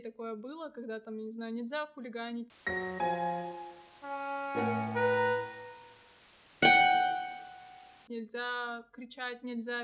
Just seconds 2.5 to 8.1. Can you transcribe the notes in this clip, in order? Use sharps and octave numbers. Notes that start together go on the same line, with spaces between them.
F#3 A#6
F3 G#5
C#4
A2 A#4 F#5
B4 A#5
F#5 G5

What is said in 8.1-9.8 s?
нельзя кричать, нельзя